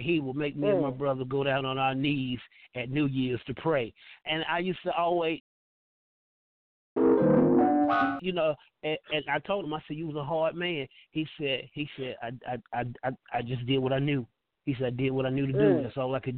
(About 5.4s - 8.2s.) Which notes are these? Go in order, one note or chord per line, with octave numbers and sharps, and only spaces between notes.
C4 E4 G#4 A#4
D#3 G3 A#3 D#4 B4 C5
B3 C4 D#4 F4 A#4
D4 D5 F#5
F5 G5 C#6 D#6 E6 F#6
C#4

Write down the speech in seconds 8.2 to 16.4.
you know, and, and I told him, I said, "You was a hard man." He said, "He said, I, I, I, I just did what I knew." He said, "I did what I knew to do. Mm. That's all I could